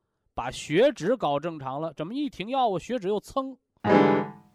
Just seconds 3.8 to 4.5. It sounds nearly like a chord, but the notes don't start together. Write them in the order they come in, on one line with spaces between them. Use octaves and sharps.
G#2 G#3 G3 E3 D3